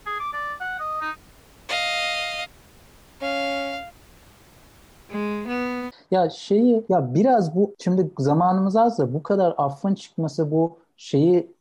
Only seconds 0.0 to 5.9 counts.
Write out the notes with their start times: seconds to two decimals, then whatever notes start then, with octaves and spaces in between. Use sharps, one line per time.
0.06 G#4
0.20 D6
0.33 D5
0.61 F#5
0.79 D#5
1.01 D#4
1.69 D#5 F5
3.22 C#4 F5
5.10 G#3
5.48 B3